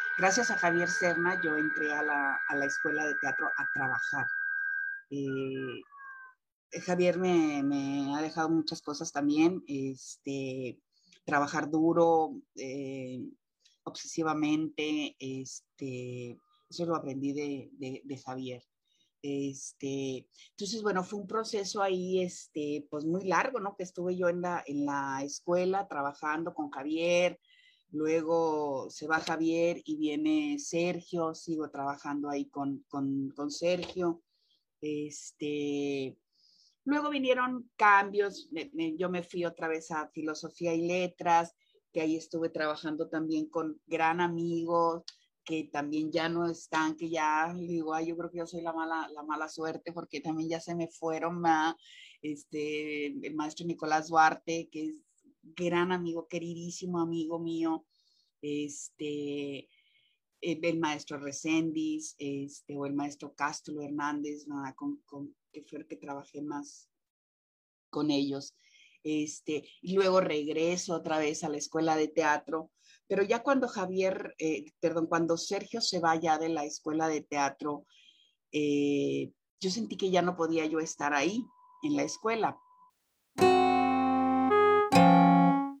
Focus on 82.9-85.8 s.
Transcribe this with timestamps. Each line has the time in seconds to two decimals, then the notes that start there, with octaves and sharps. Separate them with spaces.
83.38 F2 C4 F#4
84.50 G#4
84.92 F3 C#4 G5